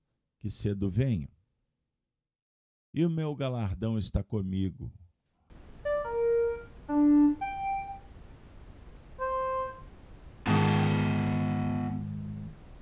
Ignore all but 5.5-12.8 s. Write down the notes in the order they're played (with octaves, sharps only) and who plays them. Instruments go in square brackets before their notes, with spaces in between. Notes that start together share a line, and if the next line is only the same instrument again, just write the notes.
[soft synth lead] D5
A#4
D4
G5
[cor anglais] C5
[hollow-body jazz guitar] G#2 D#3 [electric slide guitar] B3 F4 A5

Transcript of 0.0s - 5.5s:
que cedo venho, e o meu galardão está comigo,